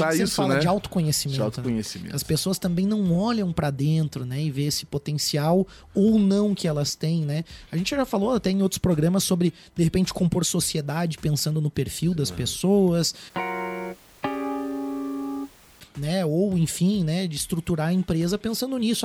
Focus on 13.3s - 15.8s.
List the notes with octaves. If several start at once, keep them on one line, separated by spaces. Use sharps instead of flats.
F#3 F4 A#4 F#5
C#4 G4 G#4 D5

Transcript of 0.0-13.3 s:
Pensar gente sempre isso, fala né? de autoconhecimento. De né? autoconhecimento. As pessoas também não olham pra dentro, né, e vê esse potencial ou não que elas têm, né? A gente já falou até em outros programas sobre de repente compor sociedade pensando no perfil das pessoas,